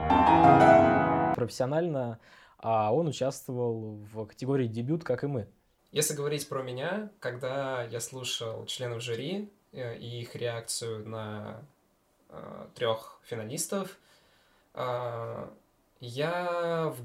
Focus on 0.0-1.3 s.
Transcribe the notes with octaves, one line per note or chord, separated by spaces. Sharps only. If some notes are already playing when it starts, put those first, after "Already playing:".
Already playing: D#2
F#2 G5 A5
E3 G#5 A#5
C#3 F5 G5
F#2 E5 F#5
F#2
E3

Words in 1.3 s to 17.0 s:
профессионально, а он участвовал в категории дебют, как и мы. Если говорить про меня, когда я слушал членов жюри и их реакцию на трех финалистов, э, я в